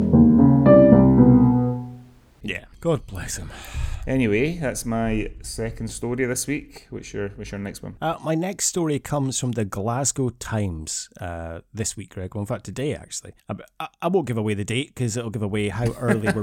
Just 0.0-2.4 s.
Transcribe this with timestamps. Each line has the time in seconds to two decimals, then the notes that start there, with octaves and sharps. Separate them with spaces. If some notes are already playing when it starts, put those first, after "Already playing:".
Already playing: E1
0.13 D#2
0.39 C#3
0.66 C2 D5
0.92 C2
1.18 B2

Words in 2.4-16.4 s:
you know. Yeah, God bless him. Anyway, that's my second story this week. What's your What's your next one? Uh, my next story comes from the Glasgow Times uh, this week, Greg. Well, in fact, today, actually. I, I, I won't give away the date because it'll give away how early we're